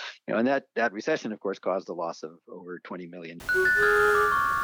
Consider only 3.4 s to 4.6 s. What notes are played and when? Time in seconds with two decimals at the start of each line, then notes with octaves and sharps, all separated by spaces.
3.49 F#6
3.54 F#4
3.65 F#6 A6
3.77 G#4 A6
3.82 F6 G#6
3.99 F6
4.15 D6
4.32 C#6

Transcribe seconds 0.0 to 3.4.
You know, and that that recession, of course, caused the loss of over 20 million